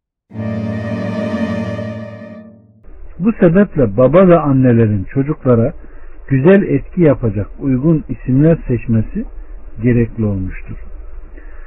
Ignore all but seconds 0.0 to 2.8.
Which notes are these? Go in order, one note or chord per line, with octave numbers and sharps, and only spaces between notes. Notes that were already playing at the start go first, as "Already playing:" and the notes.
F#2 A2 G#3 A#3 D5 D#5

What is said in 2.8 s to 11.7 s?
Bu sebeple baba ve annelerin çocuklara güzel etki yapacak uygun isimler seçmesi gerekli olmuştur.